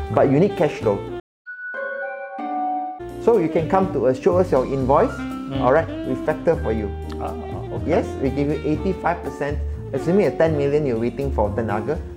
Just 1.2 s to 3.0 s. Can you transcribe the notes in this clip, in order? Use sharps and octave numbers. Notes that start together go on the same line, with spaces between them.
F#6
C5 C#5
G5
D4 D#4 F#5